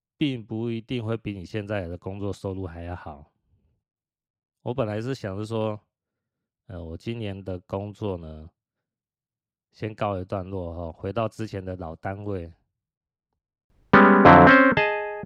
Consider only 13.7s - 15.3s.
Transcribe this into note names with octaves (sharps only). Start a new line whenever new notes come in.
G3 G#3 B3 C#4
F2 D3 F#3 C4 E4
C4 C#4 C5
G#4 D#5 A5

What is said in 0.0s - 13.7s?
并不一定会比你现在的工作收入还要好。我本来是想着说，呃，我今年的工作呢，先告一段落哈，回到之前的老单位。